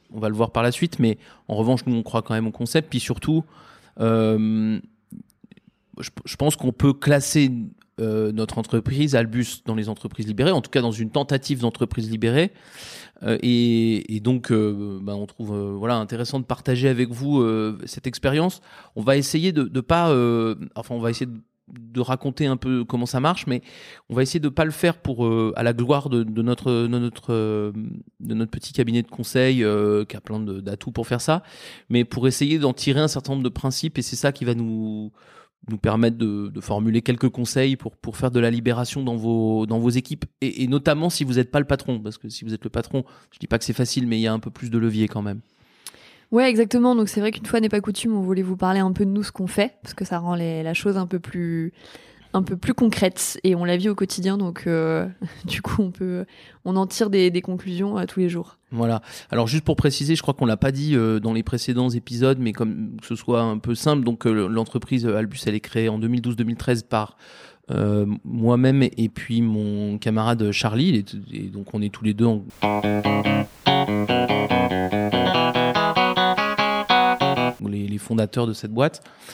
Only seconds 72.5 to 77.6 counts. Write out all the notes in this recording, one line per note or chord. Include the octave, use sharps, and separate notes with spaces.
G#2
G#2
G#2 C#3
G#2 C#3
C#3 F#3
G#2
F#2 B2
G#2 C#3
F#2 B2
F#2
G#2
F#2 B2
F#3
B2 E3
B2 E3
E3 G#3
F#3 B3
F#3 B3
G#3 C#4
G#3 C#4
F#3 B3
C#3 F#3
B2 E3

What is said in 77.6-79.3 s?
les, les fondateurs de cette boîte.